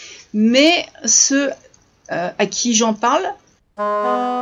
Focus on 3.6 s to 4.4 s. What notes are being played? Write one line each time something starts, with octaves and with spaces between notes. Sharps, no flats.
G#3
B3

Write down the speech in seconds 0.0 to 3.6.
Mais ceux euh, à qui j'en parle,